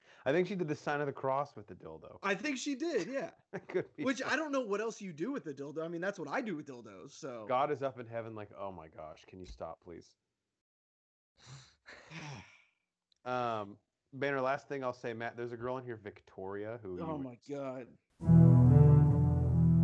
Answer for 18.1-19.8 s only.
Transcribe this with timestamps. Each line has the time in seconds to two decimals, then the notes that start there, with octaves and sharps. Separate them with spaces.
18.23 E2 B2 E3
18.67 D3
19.09 E2 B2 D3
19.53 E3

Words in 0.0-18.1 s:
I think she did the sign of the cross with the dildo. I think she did, yeah. Which I don't know what else you do with the dildo. I mean, that's what I do with dildos. So God is up in heaven, like, "Oh my gosh, can you stop, please?" Um, Banner. Last thing I'll say, Matt. There's a girl in here, Victoria, who oh my god.